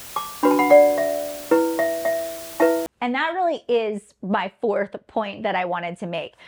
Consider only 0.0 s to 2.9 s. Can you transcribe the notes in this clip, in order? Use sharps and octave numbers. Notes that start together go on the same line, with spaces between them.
A5 D6
D4 F#4 B4 B5
A5
F#5 B5
D5 F#5
E5
E4 B4
E5
E5
E4 B4 E5 A5